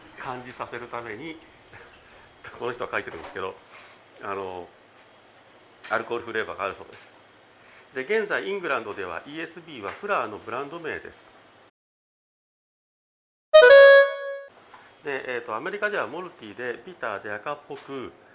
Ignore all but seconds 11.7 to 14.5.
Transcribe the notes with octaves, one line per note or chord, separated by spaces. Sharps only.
D#5
B4
C#5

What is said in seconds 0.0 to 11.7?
感じさせるためにこの人は書いてるんですけどあのアルコールフレーバーがあるそうです。で現在イングランドでは ESB はフラーズのブランド名です。